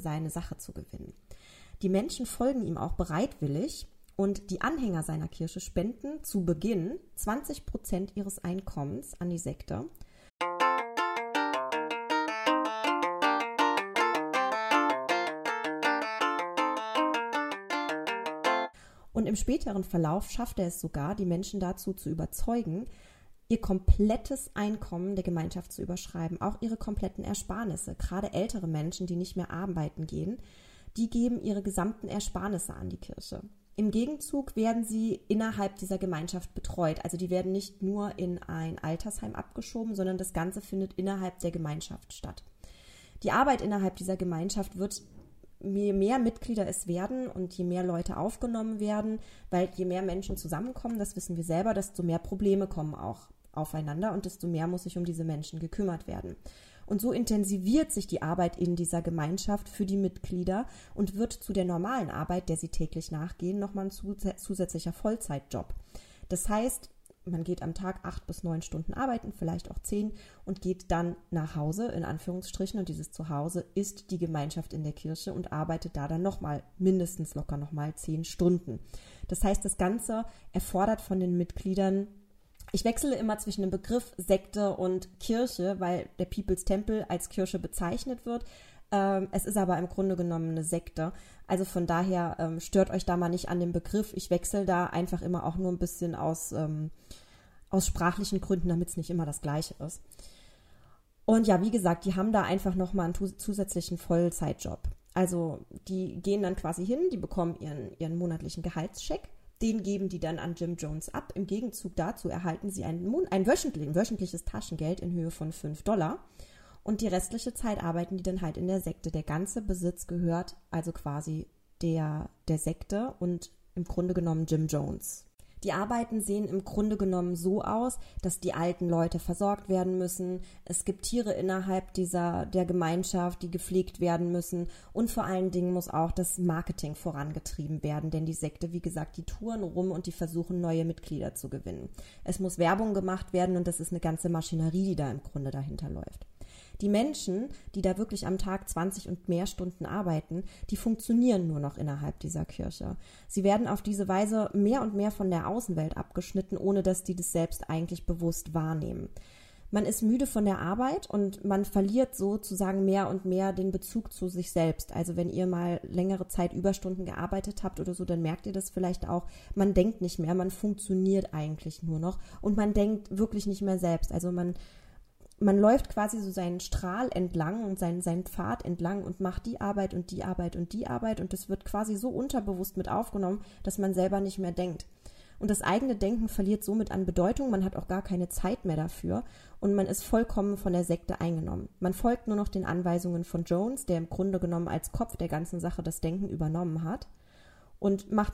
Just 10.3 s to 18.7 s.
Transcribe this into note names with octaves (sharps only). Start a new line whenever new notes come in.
F3
C4 F4 A4
A#3
F4 A4
A#3
D4 G4 A#4
C3
D#3 A#3
A#3
D#4 A#4
A3
C4 D#4
A3
D4 F4
F3
A#3 D4 G4
A#3
D4 F4 A#4
G3
A#3 F4 A4
D#3
G3 C4 G4
A3
D4 F4 A4
C3
F3 A#3 F4
D#3
A#3 D4 A4
D#3
A#3 D4 G4
A3
D4 F4 A4
F3
C4 D#4 A4
A3
C4 D#4
A#3
D4 A4
G3
D4 F4
D#3
G3 A#3
D#3
A3 C4 F4